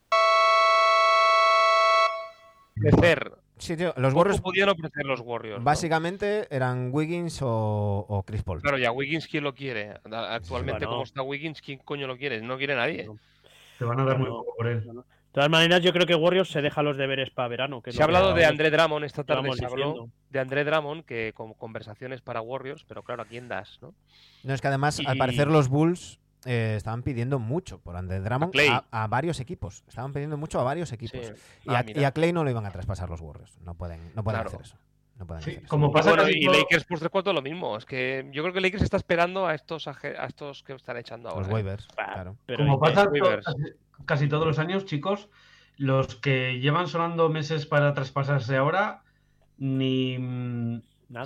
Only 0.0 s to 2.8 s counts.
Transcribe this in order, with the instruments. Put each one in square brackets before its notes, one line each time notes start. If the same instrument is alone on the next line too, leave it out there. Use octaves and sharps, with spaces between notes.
[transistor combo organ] E5 C#6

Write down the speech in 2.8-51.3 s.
ofrecer. Sí, tío, los Warriors podían ofrecer los Warriors. ¿no? básicamente eran Wiggins o, o Chris Paul. Claro, ya Wiggins, ¿quién lo quiere? Actualmente, Bueno. como está Wiggins, ¿quién coño lo quiere? No quiere nadie. Te van a dar muy poco por él. De todas maneras, yo creo que Warriors se deja los deberes para verano. Que Se ha hablado de André Drummond esta tarde, se habló de André Drummond, que con conversaciones para Warriors, pero claro, ¿a quién das? ¿no? No es que además, al parecer, los Bulls eh, estaban pidiendo mucho por Andre Drummond A Clay. a, a varios equipos. Estaban pidiendo mucho a varios equipos. Sí. Y, a, Ah, y a Clay no lo iban a traspasar los Warriors. No pueden, no pueden Claro. hacer eso. No pueden Sí, hacer eso. como pasa bueno, y todo- Lakers pues tres cuartos lo mismo. Es que yo creo que Lakers está esperando a estos aje- a estos que están echando ahora. Los ¿eh? waivers, claro. pero Como pasa casi, casi todos los años, chicos, los que llevan sonando meses para traspasarse ahora, ni, ni nada.